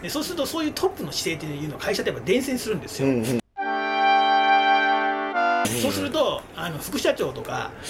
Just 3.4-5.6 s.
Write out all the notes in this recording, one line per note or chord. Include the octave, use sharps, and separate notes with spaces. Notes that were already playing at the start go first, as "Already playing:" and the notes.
A3 D4 G4 G5
B3 D4 F4 F5